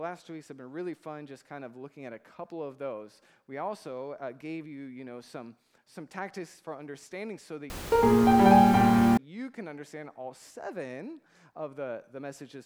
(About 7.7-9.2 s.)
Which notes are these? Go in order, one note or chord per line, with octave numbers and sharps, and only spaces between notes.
A#4
A#2 G#4
G5
G3
G5
G#5
A#2 G5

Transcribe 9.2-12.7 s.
you can understand all seven of the, the messages